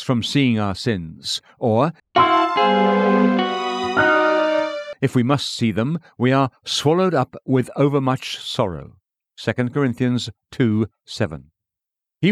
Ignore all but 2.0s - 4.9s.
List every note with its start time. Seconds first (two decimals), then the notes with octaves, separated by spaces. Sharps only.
2.16 E4 F#4 F5 A5 C6 E6
2.57 G3 B3 G#4 C5
3.39 F#4 B5 D#6
3.97 D#4 D5 F6 F#6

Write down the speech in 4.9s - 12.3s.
if we must see them, we are swallowed up with overmuch sorrow. 2 Corinthians 2 7. He